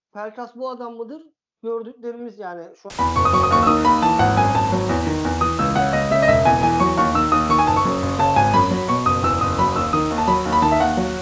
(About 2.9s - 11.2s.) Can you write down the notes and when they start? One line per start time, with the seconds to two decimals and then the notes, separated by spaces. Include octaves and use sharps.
2.99 E2 B5
3.16 F#1 C#6
3.25 D#6
3.33 F#3 C#6
3.43 D#6
3.51 D#2 C#6
3.63 E6
3.67 D#3 D#6
3.85 D#2 B5
4.02 E3 A5
4.19 G#1 F#5
4.37 F#2 G#5
4.55 G#1 A5
4.72 F#3
4.89 E2
5.07 D#3
5.25 E2
5.41 E3 D#6
5.59 C#2 E6
5.76 C#3 F#5
5.93 C#2 D#5
6.11 C#3 E5
6.22 D#5
6.28 E1 E5
6.45 E2 G#5
6.63 E3 G#5
6.80 F#3 C#6
6.97 D#2 C#6
7.15 D#3 E6
7.32 D#2 D#6
7.49 D#3 C#6
7.59 G#5
7.67 F#1 A5
7.76 C#6
7.85 F#2
8.02 F#1
8.19 C#3 A5
8.36 G#1 G#5
8.54 F#2 B5
8.71 F#3
8.88 B2 C#6
9.06 F#1 D#6
9.23 E2 E6
9.41 F#1 D#6
9.59 F#3 B5
9.75 D#2 E6
9.93 D#3 D#6
10.11 D#2
10.18 A5
10.28 F#3 B5
10.45 D#2
10.52 B5
10.62 D#3 A5
10.72 E5
10.80 D#2 F#5
10.97 F#3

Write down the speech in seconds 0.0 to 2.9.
Pelkas bu adam mıdır? Gördüklerimiz yani şu